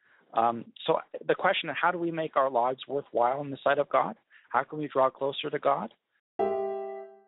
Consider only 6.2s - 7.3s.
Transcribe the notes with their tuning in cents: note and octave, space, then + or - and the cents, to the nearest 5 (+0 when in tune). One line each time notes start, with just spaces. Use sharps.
G#3 +0 G4 +0 E5 +0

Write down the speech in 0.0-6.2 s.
Um, so the question: is How do we make our lives worthwhile in the sight of God? How can we draw closer to God?